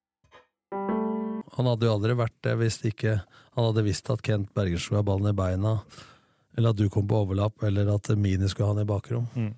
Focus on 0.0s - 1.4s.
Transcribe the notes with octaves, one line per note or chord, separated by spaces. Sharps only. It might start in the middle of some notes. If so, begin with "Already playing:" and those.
G3
A3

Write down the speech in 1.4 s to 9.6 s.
Han hadde jo aldri vært det hvis ikke han hadde visst at Kent Berger skulle ha ballen i beina, eller at du kom på overlapp, eller at Mini skulle ha han i bakrom.